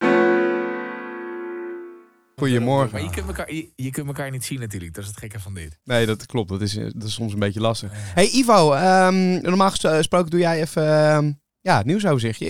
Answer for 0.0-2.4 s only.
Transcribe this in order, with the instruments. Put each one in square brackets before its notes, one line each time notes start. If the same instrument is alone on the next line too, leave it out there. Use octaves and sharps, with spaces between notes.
[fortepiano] F3 A3 B3 C#4